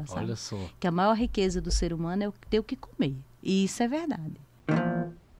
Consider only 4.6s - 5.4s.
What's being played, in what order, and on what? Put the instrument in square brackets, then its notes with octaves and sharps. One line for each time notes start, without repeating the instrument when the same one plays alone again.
[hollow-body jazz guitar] D#3
A#2
E2
F3